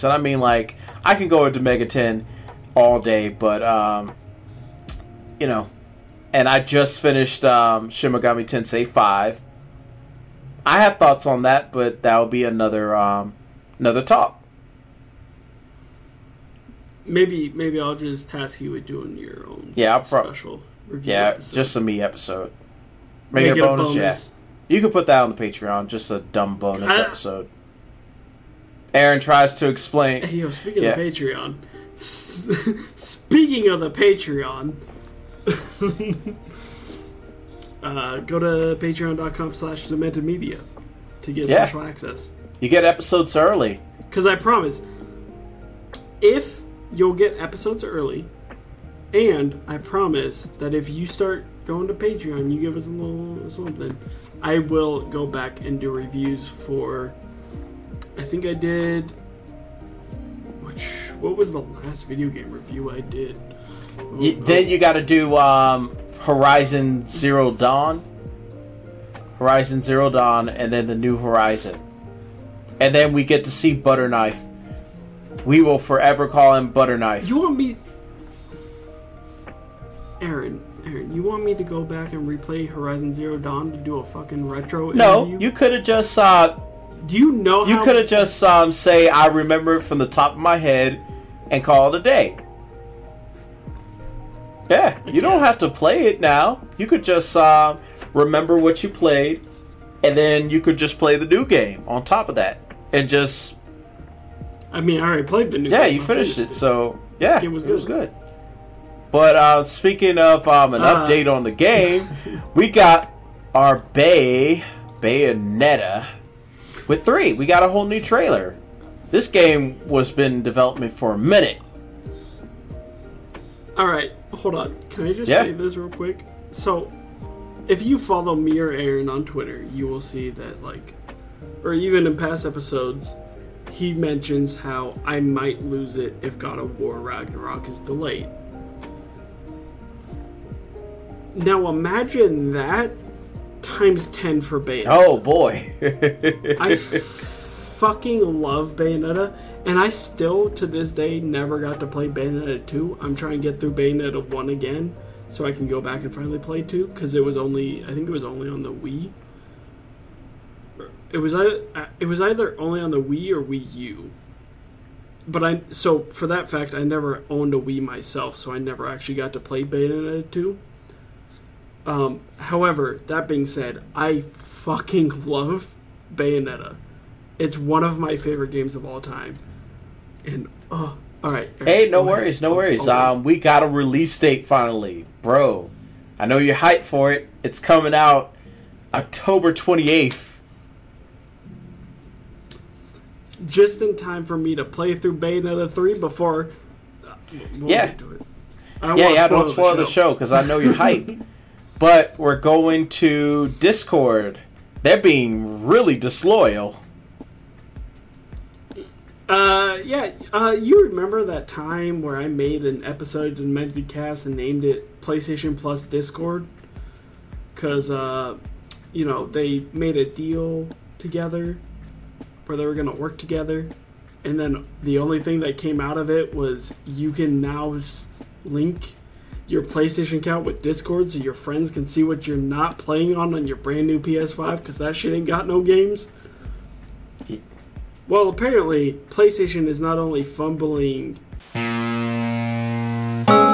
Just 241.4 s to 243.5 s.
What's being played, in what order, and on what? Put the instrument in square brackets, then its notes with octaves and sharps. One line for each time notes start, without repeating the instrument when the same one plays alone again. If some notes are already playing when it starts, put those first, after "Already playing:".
[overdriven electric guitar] A#2
[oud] G#3 B3 C#4 [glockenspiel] G#5 E6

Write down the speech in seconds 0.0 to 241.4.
And i mean like i can go into Megaten all day but um you know and i just finished um Shin Megami Tensei 5 i have thoughts on that but that'll be another um another talk. Maybe maybe I'll just task you with doing your own Yeah, I'll pro- special review yeah episode. just a me episode Make, Make it it a bonus, yeah you can put that on the patreon just a dumb bonus I- episode aaron tries to explain Hey, yo, speaking Yeah. of Patreon, s- speaking of the Patreon, uh, go to patreon.com slash demented media to get Yeah. special access. You get episodes early. Because I promise, if you'll get episodes early, and I promise that if you start going to Patreon, you give us a little something, I will go back and do reviews for. I think I did. Which what was the last video game review I did? Y- then you got to do um, Horizon Zero Dawn, Horizon Zero Dawn, and then the new Horizon, and then we get to see Butterknife. We will forever call him Butterknife. You want me, Aaron? Aaron, you want me to go back and replay Horizon Zero Dawn to do a fucking retro? no, interview? you could have just uh, Do you know you how could have just um, say I remember it from the top of my head and call it a day. Yeah, you don't have to play it now. You could just uh, remember what you played, and then you could just play the new game on top of that, and just I mean, I already played the new. Game. Yeah, game. you finished it. So yeah, It was it was good. But uh, speaking of um, an Uh. update on the game, we got our Bay Bayonetta with three. We got a whole new trailer. This game was been in development for a minute. All right, hold on. Can I just Yeah. say this real quick? So, if you follow me or Aaron on Twitter, you will see that, like, or even in past episodes, he mentions how I might lose it if God of War Ragnarok is delayed. Now imagine that times 10 for Bayonetta. Oh boy! I f- fucking love Bayonetta, and I still to this day never got to play Bayonetta 2. I'm trying to get through Bayonetta 1 again so I can go back and finally play 2 cuz it was only I think it was only on the Wii. It was it was either only on the Wii or Wii U. But I so for that fact I never owned a Wii myself, so I never actually got to play Bayonetta 2. Um, however, that being said, I fucking love Bayonetta. It's one of my favorite games of all time. And oh, all right. Hey, no Go ahead. worries, no worries. oh, Um, we got a release date finally, bro. I know you're hyped for it. It's coming out October 28th. just in time for me to play through Bayonetta 3 before. Uh, we'll Yeah. I don't Yeah, yeah. Don't spoil the show because I know you're hyped. But we're going to Discord. They're being really disloyal. Uh, yeah. Uh, you remember that time where I made an episode in Demented and named it PlayStation Plus Discord? Because, uh, you know, they made a deal together where they were going to work together. And then the only thing that came out of it was you can now link your PlayStation account with Discord so your friends can see what you're not playing on on your brand new PS5 because that shit ain't got no games. Well, apparently, PlayStation is not only fumbling